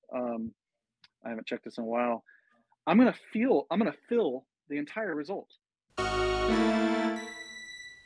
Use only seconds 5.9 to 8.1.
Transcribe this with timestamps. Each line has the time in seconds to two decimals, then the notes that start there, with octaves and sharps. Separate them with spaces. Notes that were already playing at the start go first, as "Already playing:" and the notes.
5.97 G#1 F#4 D#5 C#6 F6
6.48 A3 A#3 E4 A6
7.16 B6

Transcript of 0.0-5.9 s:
um, I haven't checked this in a while. I'm gonna feel I'm gonna fill the entire result